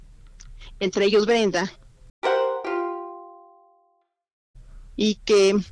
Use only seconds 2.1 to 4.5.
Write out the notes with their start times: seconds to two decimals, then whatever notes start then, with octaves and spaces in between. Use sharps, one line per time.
2.23 G4 A#4 C5 F#5
2.64 F4 G4